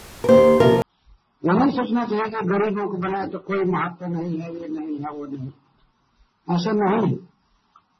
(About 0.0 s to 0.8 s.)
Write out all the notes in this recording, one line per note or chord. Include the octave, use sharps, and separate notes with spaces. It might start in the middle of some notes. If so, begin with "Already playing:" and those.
A#4
D#2 D#3 A#3 G4 C5
C3 F3 A#3 F4 A#4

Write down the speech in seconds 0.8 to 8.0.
ये नहीं सोचना चाहिए कि गरीबों को बनाए तो कोई महत्व नहीं है, ये नहीं है, वो नहीं। ऐसा नहीं